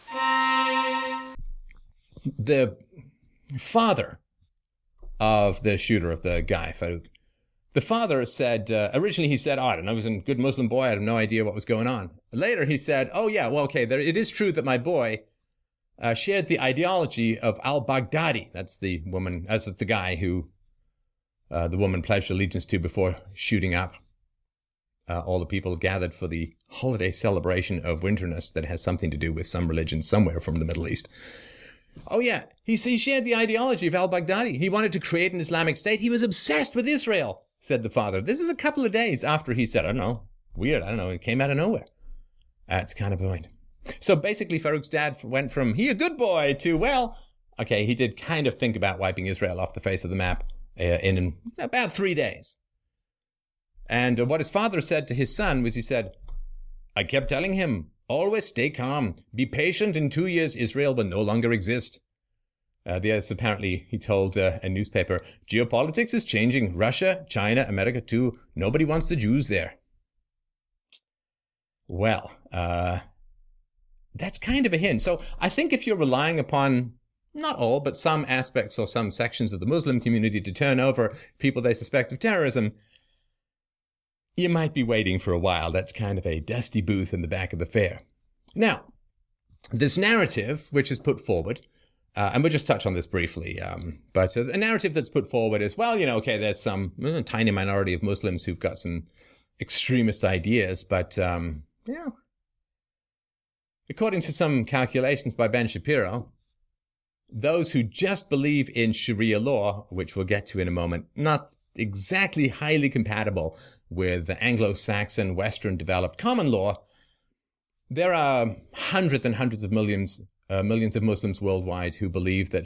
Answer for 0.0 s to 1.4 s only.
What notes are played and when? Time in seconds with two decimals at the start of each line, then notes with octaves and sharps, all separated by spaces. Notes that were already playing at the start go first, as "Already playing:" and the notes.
0.11 C4 A#5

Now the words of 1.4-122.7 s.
the father of the shooter of the guy, Farook, the father said, uh, originally he said, oh, I don't know, he was a good Muslim boy. I had no idea what was going on. Later he said, oh yeah, well, okay, there, it is true that my boy uh, shared the ideology of al-Baghdadi. That's the woman, as the guy who uh, the woman pledged allegiance to before shooting up uh, all the people gathered for the holiday celebration of winterness that has something to do with some religion somewhere from the Middle East. Oh yeah, he, he shared the ideology of al-Baghdadi. He wanted to create an Islamic state. He was obsessed with Israel, said the father. This is a couple of days after he said, I don't know, weird, I don't know, it came out of nowhere. That's kind of point. So basically, Farook's dad went from, he a good boy, to, well, okay, he did kind of think about wiping Israel off the face of the map in about three days. And uh, what his father said to his son was he said, I kept telling him, always stay calm, be patient. In two years, Israel will no longer exist. Uh, there's apparently, he told uh, a newspaper, geopolitics is changing. Russia, China, America too. Nobody wants the Jews there. Well, uh, that's kind of a hint. So I think if you're relying upon not all, but some aspects or some sections of the Muslim community to turn over people they suspect of terrorism, you might be waiting for a while. That's kind of a dusty booth in the back of the fair. Now, this narrative, which is put forward, uh, and we'll just touch on this briefly, um, but a narrative that's put forward is, well, you know, okay, there's some uh, tiny minority of Muslims who've got some extremist ideas, but, um, you know, according to some calculations by Ben Shapiro, those who just believe in Sharia law, which we'll get to in a moment, not exactly highly compatible with the Anglo-Saxon Western developed common law, there are hundreds and hundreds of millions uh, millions of Muslims worldwide who believe that